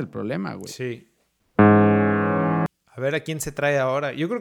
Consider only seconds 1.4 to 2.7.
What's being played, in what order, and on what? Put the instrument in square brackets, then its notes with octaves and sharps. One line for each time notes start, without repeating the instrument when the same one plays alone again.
[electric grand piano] G#2 [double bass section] E3 C#4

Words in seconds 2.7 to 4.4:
A ver a quién se trae ahora. Yo creo